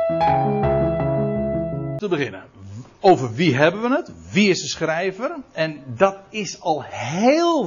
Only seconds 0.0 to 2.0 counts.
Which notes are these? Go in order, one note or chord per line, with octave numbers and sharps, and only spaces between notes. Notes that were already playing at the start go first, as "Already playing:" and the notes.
Already playing: E5
E3
G#5
C#3 G5
G#3
C#2 E5
E3
C#3 E5
G#3
C#2
E3
C#3